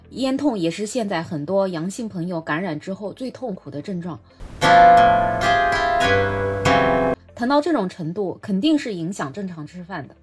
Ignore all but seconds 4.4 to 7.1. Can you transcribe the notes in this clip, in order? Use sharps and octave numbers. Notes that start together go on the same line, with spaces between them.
B2 F3 A3 D4 E4 F4
A2
F4 G4 G#4 C5
E4 F4
G2 C#4 E4 B4 G#5 A#5
C#3 E3 F#3 G3 C4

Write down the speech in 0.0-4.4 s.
咽痛也是现在很多阳性朋友感染之后最痛苦的症状。